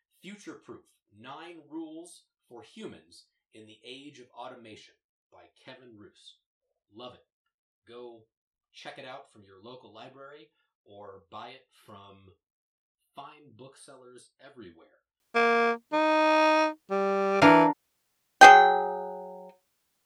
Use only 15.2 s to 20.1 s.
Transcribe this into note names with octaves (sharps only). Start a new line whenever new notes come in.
A#3
D#4
G3
E3 D4 A#4 F5
F#3 G#4 G5